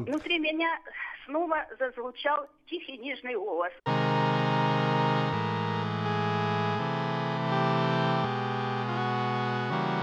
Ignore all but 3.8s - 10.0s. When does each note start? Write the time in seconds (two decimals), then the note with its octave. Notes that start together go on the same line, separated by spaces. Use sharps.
3.86 C3 D#3 G#3 A#4
5.33 A2 E3 G#3
6.05 G#4
6.79 C3 E3 A3
7.52 G4
8.24 B2 G#3
8.89 F4
8.97 F#4
9.70 C#3 E3 G3 A#3